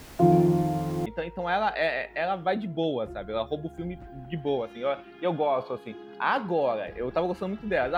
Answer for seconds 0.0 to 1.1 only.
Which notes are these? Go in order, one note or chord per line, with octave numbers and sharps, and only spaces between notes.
F2 D#3 F4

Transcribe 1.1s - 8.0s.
Então, então ela, é, ela vai de boa, sabe? Ela rouba o filme de boa, assim. Eu, eu gosto, assim. Agora, eu tava gostando muito dela.